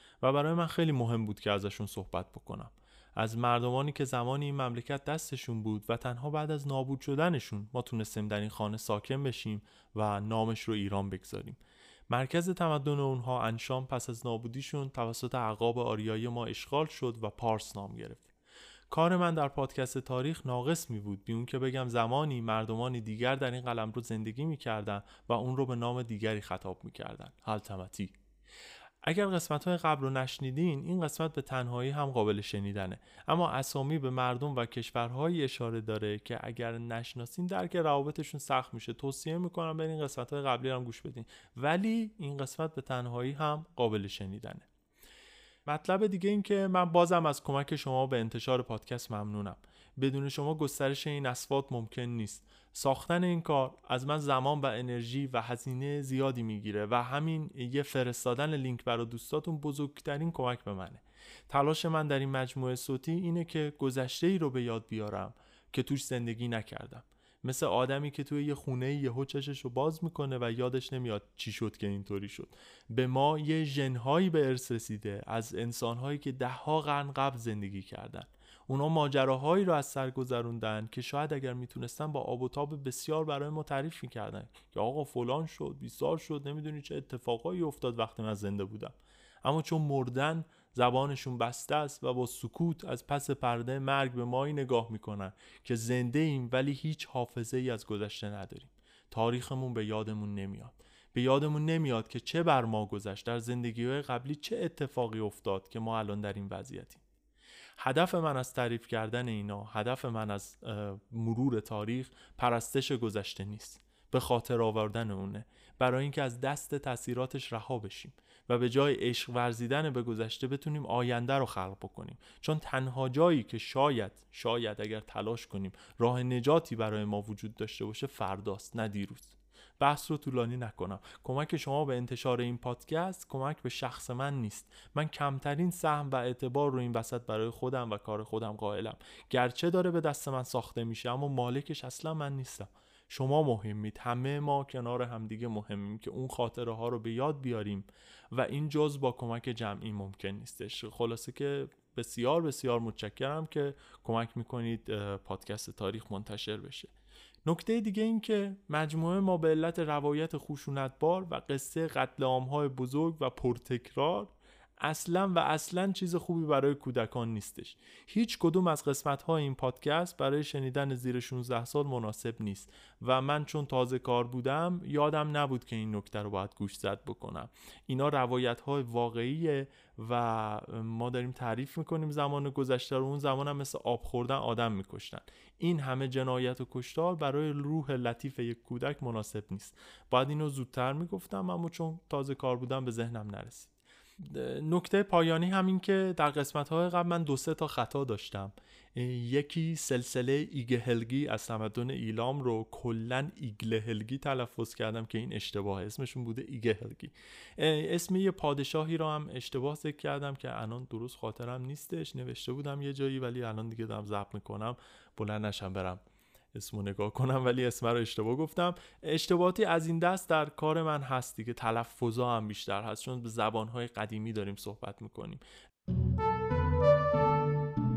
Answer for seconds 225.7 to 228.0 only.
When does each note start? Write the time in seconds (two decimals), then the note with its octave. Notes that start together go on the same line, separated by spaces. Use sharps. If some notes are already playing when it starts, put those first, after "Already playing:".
225.88 E2 B2 F#3
226.19 A4
226.50 E2 D3 B3 B4
226.82 D5
227.13 D2 D3 B3 A4
227.77 B2 A3 D4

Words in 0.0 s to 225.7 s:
و برای من خیلی مهم بود که ازشون صحبت بکنم. از مردمانی که زمانی این مملکت دستشون بود و تنها بعد از نابود شدنشون ما تونستیم در این خانه ساکن بشیم و نامش رو ایران بگذاریم. مرکز تمدن اونها انشام پس از نابودیشون توسط عقاب آریایی ما اشغال شد و پارس نام گرفت. کار من در پادکست تاریخ ناقص می بود. بی اون که بگم زمانی مردمانی دیگر در این قلم رو زندگی می‌کردن و اون رو به نام دیگری خطاب می‌کردن هلتمتی اگر قسمت های قبل رو نشنیدین این قسمت به تنهایی هم قابل شنیدنه. اما اسامی به مردم و کشورهایی اشاره داره که اگر نشناسین درک روابطشون سخت میشه. توصیه می‌کنم این قسمت های قبلی هم گوش بدین. ولی این قسمت به تنهایی هم قابل شنیدنه. مطلب دیگه این که من بازم از کمک شما به انتشار پادکست ممنونم. بدون شما گسترش این اسوات ممکن نیست. ساختن این کار از من زمان و انرژی و هزینه زیادی می‌گیره و همین یه فرستادن لینک برای دوستاتون بزرگترین کمک به منه. تلاش من در این مجموعه صوتی اینه که گذشته ای رو به یاد بیارم که توش زندگی نکردم. مثل آدمی که توی یه خونه یهو چشش رو باز می‌کنه و یادش نمیاد چی شد که اینطوری شد. به ما یه ژنهایی به ارث رسیده از انسانهایی که دهها قرن قبل زندگی کردن. اونا ماجراهایی رو از سر گذروندن که شاید اگر می‌تونستن با آب و تاب بسیار برای ما تعریف می‌کردن که آقا فلان شد بیسار شد نمی‌دونی چه اتفاقایی افتاد وقتی من زنده بودم. اما چون مردن زبانشون بسته است و با سکوت از پس پرده مرگ به مایی نگاه می‌کنن که زنده ایم ولی هیچ حافظه ای از گذشته نداریم. تاریخمون به یادمون نمیاد. به یادمون نمیاد که چه بر ما گذشت. در زندگی های قبلی چه اتفاقی افتاد که ما الان در این وضعیتیم. هدف من از تعریف کردن اینا هدف من از مرور تاریخ پرستش گذشته نیست. به خاطر آوردن اونه. برای اینکه از دست تاثیراتش رها بشیم. و به جای عشق ورزیدن به گذشته بتونیم آینده رو خلق بکنیم. چون تنها جایی که شاید شاید اگر تلاش کنیم راه نجاتی برای ما وجود داشته باشه فرداست نه دیروز. بحث رو طولانی نکنم. کمک شما به انتشار این پادکست کمک به شخص من نیست. من کمترین سهم و اعتبار رو این وسط برای خودم و کار خودم قائلم. گرچه داره به دست من ساخته میشه اما مالکش اصلا من نیستم. شما مهمید همه ما کنار همدیگه مهمیم که اون خاطره ها رو به یاد بیاریم و این جز با کمک جمعی ممکن نیستش. خلاصه که بسیار بسیار متشکرم که کمک می‌کنید پادکست تاریخ منتشر بشه. نکته دیگه این که مجموعه ما به علت روایت خشونتبار و قصه قتل های بزرگ و پرتکرار اصلا و اصلا چیز خوبی برای کودکان نیستش. هیچ کدوم از قسمت های این پادکست برای شنیدن زیر 16 سال مناسب نیست و من چون تازه کار بودم یادم نبود که این نکته رو باید گوش زد بکنم. اینا روایت های واقعیه و ما داریم تعریف می‌کنیم زمان گذشته رو. اون زمان هم مثل آب خوردن آدم میکشتن. این همه جنایت و کشتار برای روح لطیف یک کودک مناسب نیست. باید اینو زودتر می‌گفتم اما چون تازه کار بودم به ذهنم نرسید. نکته پایانی همین که در قسمت های قبل من دو سه تا خطا داشتم. یکی سلسله ایگهلگی از تمدن ایلام رو کلا ایگلهلگی تلفظ کردم که این اشتباه اسمشون بوده ایگهلگی. اسم یه پادشاهی رو هم اشتباه ذکر کردم که الان درست خاطرم نیستش. نوشته بودم یه جایی ولی الان دیگه دارم ضبط می‌کنم. بلند نشم برم. اسمو نگاه کنم ولی اسم رو اشتباه گفتم. اشتباهاتی از این دست در کار من هست دیگه. تلفظا هم بیشتر هست چون به زبانهای قدیمی داریم صحبت می‌کنیم.